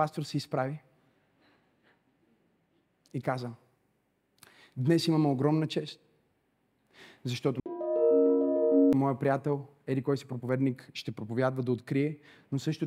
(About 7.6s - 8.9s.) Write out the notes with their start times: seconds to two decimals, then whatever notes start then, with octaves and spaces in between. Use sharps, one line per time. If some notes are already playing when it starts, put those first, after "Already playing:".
7.66 F4
7.81 D#5
7.96 A#4
8.11 C#4
8.26 F4
8.41 D#5
8.56 A#4
8.71 C#4